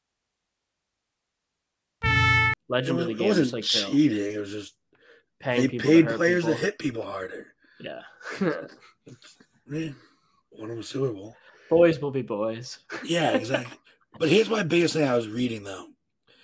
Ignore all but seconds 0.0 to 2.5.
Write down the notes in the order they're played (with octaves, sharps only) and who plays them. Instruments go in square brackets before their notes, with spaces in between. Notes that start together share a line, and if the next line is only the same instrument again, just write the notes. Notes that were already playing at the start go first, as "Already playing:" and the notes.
[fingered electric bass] F2 A#2 C#3 [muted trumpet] A4